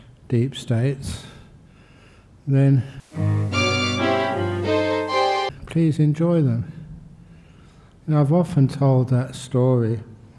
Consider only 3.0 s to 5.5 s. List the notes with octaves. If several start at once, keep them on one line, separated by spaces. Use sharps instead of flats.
G#2 D#3
G2 B2 C#5 D6 F6
C4 C#4 E4 G4
G2 F3
D#4 A4 C5
G4 G#4 C5 D5 G5 C6